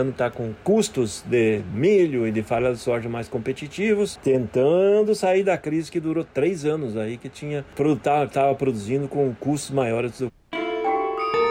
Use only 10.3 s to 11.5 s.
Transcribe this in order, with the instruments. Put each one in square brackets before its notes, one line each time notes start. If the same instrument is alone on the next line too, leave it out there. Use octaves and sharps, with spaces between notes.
[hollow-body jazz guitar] E4 F4 A4
[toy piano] F#4 G4 G5
[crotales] D#6 C#7 D7
[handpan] A#4 [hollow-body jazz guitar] A5 [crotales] A6 D7